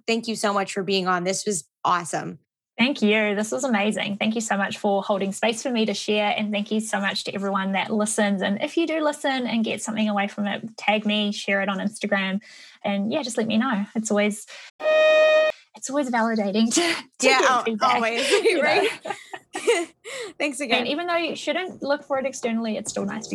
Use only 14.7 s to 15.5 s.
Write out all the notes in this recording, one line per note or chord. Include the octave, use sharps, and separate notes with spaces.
D#5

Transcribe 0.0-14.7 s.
Thank you so much for being on. This was awesome. Thank you. This was amazing. Thank you so much for holding space for me to share. And thank you so much to everyone that listens. And if you do listen and get something away from it, tag me, share it on Instagram. And yeah, just let me know. It's always